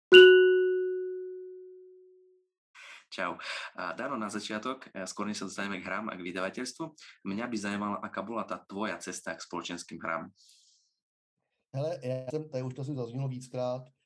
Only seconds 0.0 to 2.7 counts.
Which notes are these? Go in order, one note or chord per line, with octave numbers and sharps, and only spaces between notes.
F#4 F#6 F7 F#7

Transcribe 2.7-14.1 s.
Čau. Dano, na začiatok, e, skôr než sa dostaneme k hrám a k vydavateľstvu, mňa by zajímala, aká bola tá tvoja cesta k spoločenským hrám. Hele, já jsem, tady už to si zaznělo víckrát,